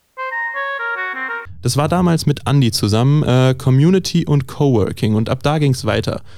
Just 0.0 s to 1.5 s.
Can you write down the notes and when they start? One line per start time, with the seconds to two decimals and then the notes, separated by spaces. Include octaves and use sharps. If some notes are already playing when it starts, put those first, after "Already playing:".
0.18 C5
0.32 A#5
0.55 C#5
0.79 A#4
0.96 F#4
1.15 C4
1.29 A#4